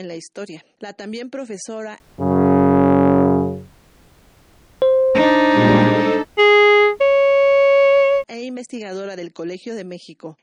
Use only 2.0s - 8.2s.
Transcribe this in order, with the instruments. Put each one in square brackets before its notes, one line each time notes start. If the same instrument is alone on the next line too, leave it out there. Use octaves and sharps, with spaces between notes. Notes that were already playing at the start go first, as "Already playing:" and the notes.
[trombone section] F#2 C#3
[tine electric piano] C5
[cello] D4 D#4
[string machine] A#2 G3 G#3
A4
[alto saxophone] G#4
C#5